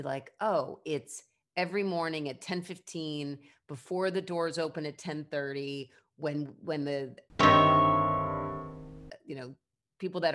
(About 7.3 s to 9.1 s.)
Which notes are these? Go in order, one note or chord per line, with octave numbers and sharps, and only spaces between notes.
G2 D3 D#3 C4 C#5 E5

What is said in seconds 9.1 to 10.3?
you know people that